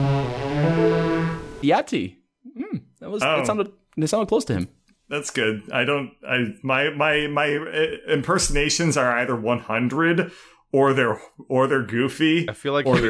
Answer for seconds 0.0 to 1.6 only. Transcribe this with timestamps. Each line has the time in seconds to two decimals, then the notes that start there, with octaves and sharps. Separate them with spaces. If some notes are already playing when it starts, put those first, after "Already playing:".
Already playing: C#3
0.23 B2
0.37 C#3
0.50 D3
0.63 E3 B4
0.77 A4
0.91 B4